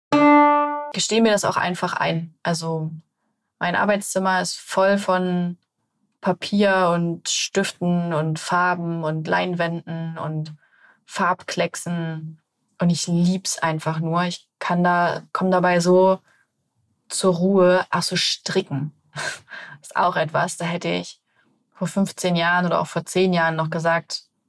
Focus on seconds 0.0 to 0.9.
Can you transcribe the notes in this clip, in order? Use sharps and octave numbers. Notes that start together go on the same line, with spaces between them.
D4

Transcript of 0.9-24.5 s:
gestehe mir das auch einfach ein. Also mein Arbeitszimmer ist voll von Papier und Stiften und Farben und Leinwänden und Farbklecksen. Und ich lieb's einfach nur. Ich kann da, komme dabei so zur Ruhe. Ach so, stricken. ist auch etwas. Da hätte ich vor 15 Jahren oder auch vor 10 Jahren noch gesagt,